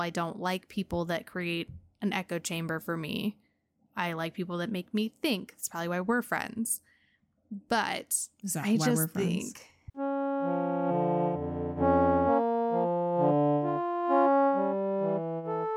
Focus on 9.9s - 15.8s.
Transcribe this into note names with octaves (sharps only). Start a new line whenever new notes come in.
C#4
F3
D3
F2
C#4
A#3
F3
D3
F4
C#4
G3
E3
A4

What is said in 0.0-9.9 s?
I don't like people that create an echo chamber for me. I like people that make me think. That's probably why we're friends. But I just think